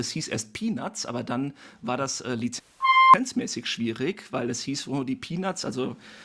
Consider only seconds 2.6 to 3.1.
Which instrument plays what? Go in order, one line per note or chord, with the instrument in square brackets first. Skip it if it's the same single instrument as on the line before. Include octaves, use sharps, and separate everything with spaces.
[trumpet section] C6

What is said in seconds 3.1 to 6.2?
lizenzmäßig schwierig, weil es hieß, wo die Peanuts, also